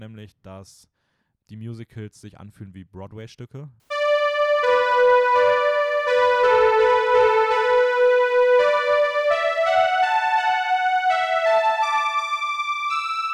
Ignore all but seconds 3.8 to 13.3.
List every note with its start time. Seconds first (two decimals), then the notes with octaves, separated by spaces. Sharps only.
3.90 D5
4.63 B4
5.35 D5
6.06 B4
6.43 A4
6.79 B4
7.14 A4
7.50 B4
8.58 D5
9.30 E5
9.65 F#5
10.02 A5
10.37 F#5
11.09 E5
11.45 A5
11.82 D6
12.17 D6
12.90 E6